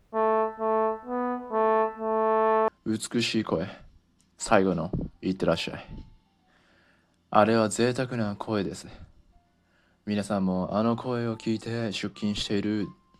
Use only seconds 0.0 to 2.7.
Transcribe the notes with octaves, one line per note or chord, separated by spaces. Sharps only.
A3
A3
B3
A3
A3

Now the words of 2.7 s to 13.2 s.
美しい声。最後のいってらっしゃい。あれは贅沢な声です。皆さんもあの声を聞いて出勤している